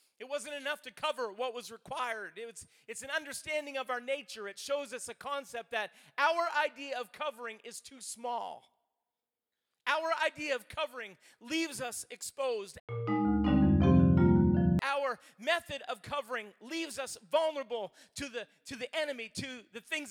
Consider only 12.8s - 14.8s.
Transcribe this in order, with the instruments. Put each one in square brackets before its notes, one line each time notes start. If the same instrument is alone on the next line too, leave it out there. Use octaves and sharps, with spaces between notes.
[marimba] A#2
G#3 D#4
D2
D3 G3 C4 D#4
F2
C3 F3 C4 G4
D3
G3 A#3 F4
D#2
D3 F3